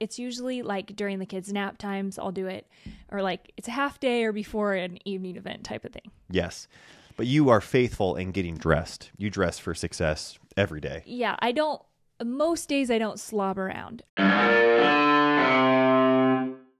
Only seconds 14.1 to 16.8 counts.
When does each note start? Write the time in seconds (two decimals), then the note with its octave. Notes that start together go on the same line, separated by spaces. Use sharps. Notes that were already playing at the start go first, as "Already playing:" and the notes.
14.19 G2
14.28 G#2
14.38 A#2
14.78 D3
15.37 C3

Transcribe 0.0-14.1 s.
It's usually like during the kids' nap times I'll do it or like it's a half day or before an evening event type of thing. Yes. But you are faithful in getting dressed. You dress for success every day. Yeah, I don't most days I don't slob around.